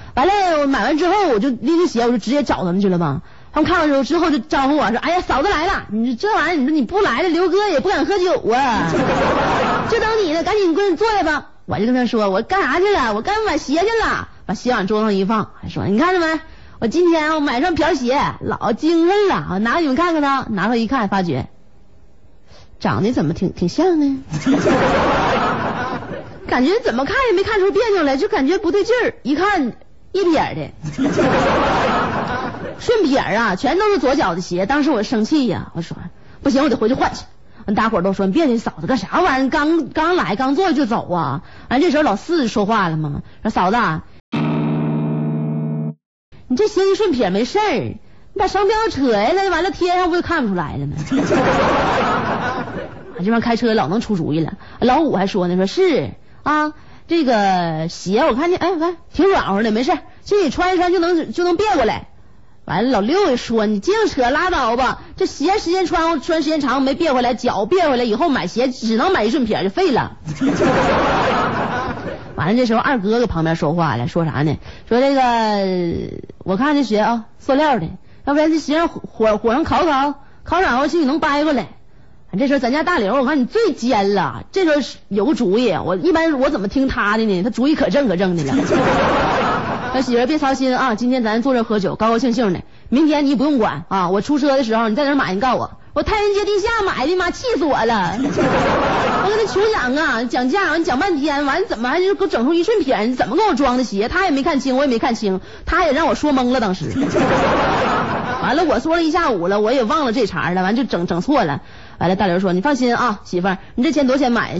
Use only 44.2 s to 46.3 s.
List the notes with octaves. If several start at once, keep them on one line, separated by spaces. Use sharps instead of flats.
D#3 F#3 A3 A#3 D4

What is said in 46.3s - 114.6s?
你这鞋一顺撇没事把商标扯下来，完了贴上不就看不出来了吗？俺 这边开车老能出主意了。老五还说呢，说是啊，这个鞋我看见，哎，我看挺软和的，没事儿，就你穿一穿就能就能别过来。完了，老六也说你净扯拉倒吧，这鞋时间穿穿时间长没别回来，脚别回来以后买鞋只能买一顺撇就废了。完了，这时候二哥搁旁边说话了，说啥呢？说这个我看这鞋啊，塑料的，要不然这鞋上火火上烤烤，烤软和去你能掰过来。这时候咱家大刘，我看你最尖了。这时候有个主意，我一般我怎么听他的呢？他主意可正可正的了。小媳妇别操心啊，今天咱坐这喝酒，高高兴兴的。明天你不用管啊，我出车的时候你在哪买，你告诉我。我太原街地下买的，妈气死我了！我跟他求讲啊，讲价，完讲半天，完怎么还就给我整出一顺撇？你怎么给我装的鞋？他也没看清，我也没看清，他也让我说懵了。当时，完了我说了一下午了，我也忘了这茬了，完就整整错了。完了，大刘说：“你放心啊，媳妇，你这钱多少钱买的？